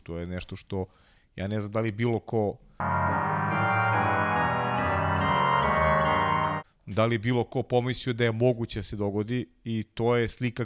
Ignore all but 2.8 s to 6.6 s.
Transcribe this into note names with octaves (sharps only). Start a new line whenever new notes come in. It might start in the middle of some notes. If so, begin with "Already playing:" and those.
Already playing: F#2 C#3 F3 G#3
G#2 D#3 G3
A2 F#3 F5 G5
G2 E3 G#3 F#5 G#5
E2 B2 G3 G#5 A#5
F#2 D#3 G3 A5 B5
D2 C#3 F#3 A#5 C6
D#2 D#3 G#3 B5 C#6
G2 D#3 F#3 A#5 C6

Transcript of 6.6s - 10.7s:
da li bilo ko pomislio da je moguće da se dogodi i to je slika